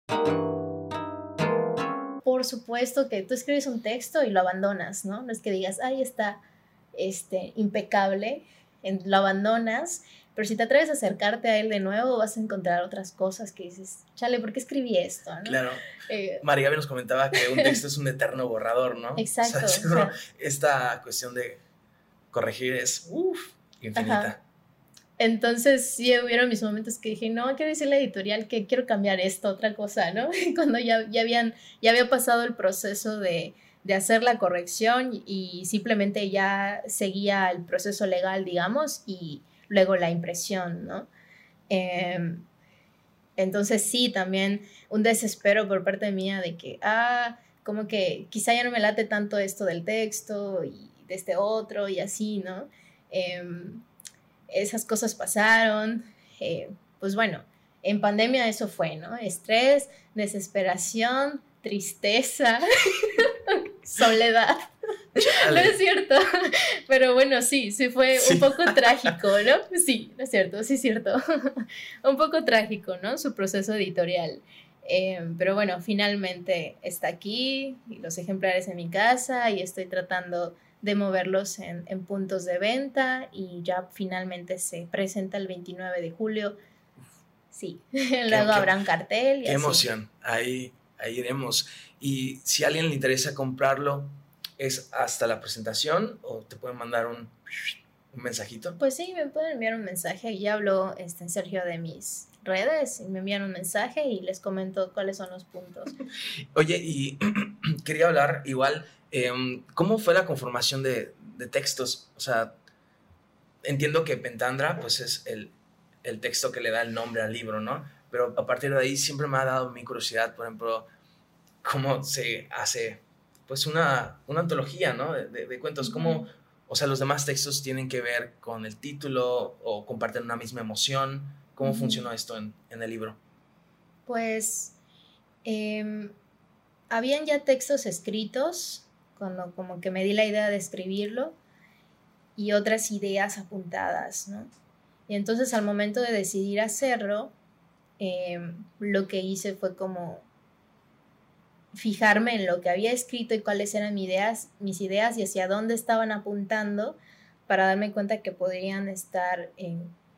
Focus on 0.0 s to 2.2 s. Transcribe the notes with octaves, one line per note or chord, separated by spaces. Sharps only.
G3 G#3 A#3 D#4 F#5 B5
G2 E3 F#4 F#5
D#4 E4
E3 F3 G#3 A#3 B3 F4
C4 C#4 F4 B4 C#5 E5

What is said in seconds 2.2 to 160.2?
Por supuesto que tú escribes un texto y lo abandonas, ¿no? No es que digas, ahí está este, impecable, lo abandonas, pero si te atreves a acercarte a él de nuevo, vas a encontrar otras cosas que dices, chale, ¿por qué escribí esto? Claro. Eh, María nos comentaba que un texto es un eterno borrador, ¿no? Exacto. esta cuestión de corregir es, uff, infinita. Entonces sí hubieron mis momentos que dije, no, quiero decir la editorial que quiero cambiar esto, otra cosa, ¿no? Cuando ya, ya, habían, ya había pasado el proceso de, de hacer la corrección y simplemente ya seguía el proceso legal, digamos, y luego la impresión, ¿no? Em, entonces sí, también un desespero por parte mía de que, ah, como que quizá ya no me late tanto esto del texto y de este otro y así, ¿no? Em, esas cosas pasaron, eh, pues bueno, en pandemia eso fue, ¿no? Estrés, desesperación, tristeza, soledad. No es cierto. Pero bueno, sí, sí fue un poco trágico, ¿no? Sí, no es cierto, sí es cierto. un poco trágico, ¿no? Su proceso editorial. Em, pero bueno, finalmente está aquí, y los ejemplares en mi casa, y estoy tratando de moverlos en, puntos de venta, y ya finalmente se presenta el 29 de julio. Sí, luego habrá un cartel. qué emoción, ahí, ahí iremos. Y si a alguien le interesa comprarlo, ¿Es hasta la presentación o te pueden mandar un, un mensajito? Pues sí, me pueden enviar un mensaje. Ya hablo este, Sergio de mis redes y me envían un mensaje y les comento cuáles son los puntos. Oye, y quería hablar igual, em, ¿cómo fue la conformación de, de, textos? O sea, entiendo que Pentandra pues es el, el texto que le da el nombre al libro, ¿no? Pero a partir de ahí siempre me ha dado mi curiosidad, por ejemplo, cómo se hace pues una, una antología, ¿no? De, cuentos, ¿cómo, o sea, los demás textos tienen que ver con el título o comparten una misma emoción? ¿Cómo funcionó esto en, el libro? Pues em, habían ya textos escritos, cuando como que me di la idea de escribirlo, y otras ideas apuntadas, ¿no? Y entonces al momento de decidir hacerlo, em, lo que hice fue como fijarme en lo que había escrito y cuáles eran mis ideas, mis ideas y hacia dónde estaban apuntando para darme cuenta que podrían estar en